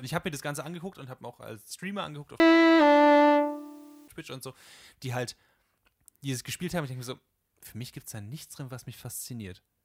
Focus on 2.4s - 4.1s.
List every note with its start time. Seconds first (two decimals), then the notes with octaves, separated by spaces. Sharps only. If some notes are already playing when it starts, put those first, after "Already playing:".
Already playing: E4
2.80 D4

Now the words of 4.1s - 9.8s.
Twitch und so, die halt dieses gespielt haben. Ich denke mir so, für mich gibt es da nichts drin, was mich fasziniert.